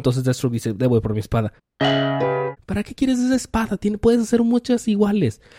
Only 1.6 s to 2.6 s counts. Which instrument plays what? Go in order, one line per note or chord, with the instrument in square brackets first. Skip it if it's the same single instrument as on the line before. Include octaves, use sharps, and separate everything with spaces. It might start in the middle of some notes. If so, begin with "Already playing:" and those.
[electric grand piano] C#3 [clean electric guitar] D#5 E5 F#5
[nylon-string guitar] G4 G#4 B4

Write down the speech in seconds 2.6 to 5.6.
¿Para qué quieres esa espada? Tiene, puedes hacer muchas iguales.